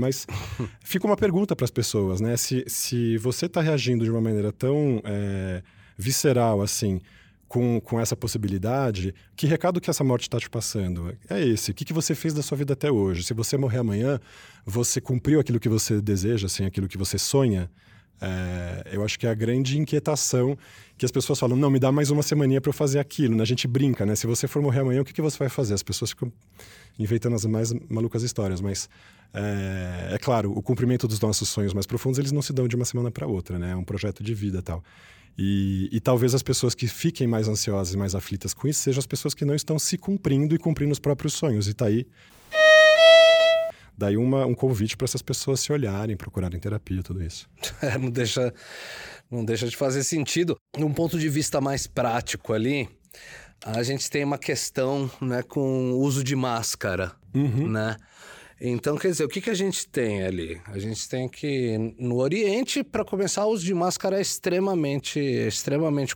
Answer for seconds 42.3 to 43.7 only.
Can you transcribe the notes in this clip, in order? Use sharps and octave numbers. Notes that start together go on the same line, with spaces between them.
D#5
E5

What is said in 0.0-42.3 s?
Mas fica uma pergunta para as pessoas, né? Se, se você está reagindo de uma maneira tão é, visceral assim com, com essa possibilidade, que recado que essa morte está te passando? É esse. O que, que você fez da sua vida até hoje? Se você morrer amanhã, você cumpriu aquilo que você deseja, assim, aquilo que você sonha? É, eu acho que é a grande inquietação que as pessoas falam, não, me dá mais uma semaninha para eu fazer aquilo. Né? A gente brinca, né? Se você for morrer amanhã, o que, que você vai fazer? As pessoas ficam inventando as mais malucas histórias, mas é, é claro, o cumprimento dos nossos sonhos mais profundos, eles não se dão de uma semana para outra, né? É um projeto de vida tal. E, e, talvez as pessoas que fiquem mais ansiosas e mais aflitas com isso sejam as pessoas que não estão se cumprindo e cumprindo os próprios sonhos. E tá aí,